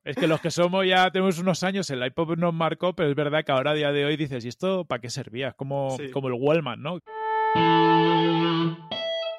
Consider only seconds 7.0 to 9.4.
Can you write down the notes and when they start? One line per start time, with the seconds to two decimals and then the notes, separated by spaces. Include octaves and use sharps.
7.12 A4
7.56 E3
8.92 E5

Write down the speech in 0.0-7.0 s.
Es que los que somos ya tenemos unos años, el iPod nos marcó, pero es verdad que ahora a día de hoy dices, ¿y esto para qué servía? Es como, como el Wallman, ¿no?